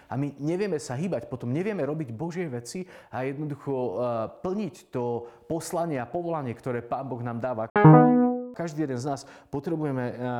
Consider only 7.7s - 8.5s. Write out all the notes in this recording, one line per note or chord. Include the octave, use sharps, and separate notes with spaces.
G#3
D#3
B3